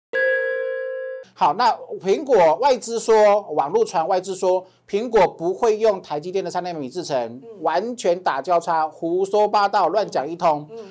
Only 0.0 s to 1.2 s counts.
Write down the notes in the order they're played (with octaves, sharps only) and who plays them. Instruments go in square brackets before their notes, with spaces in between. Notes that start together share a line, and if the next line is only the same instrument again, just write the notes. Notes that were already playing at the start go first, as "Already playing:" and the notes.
[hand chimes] A#4 C5 G#6